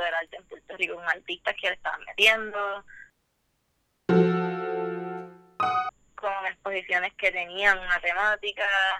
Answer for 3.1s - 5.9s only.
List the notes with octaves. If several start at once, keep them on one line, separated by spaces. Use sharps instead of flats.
F3 F#4 A4
F#5 D#6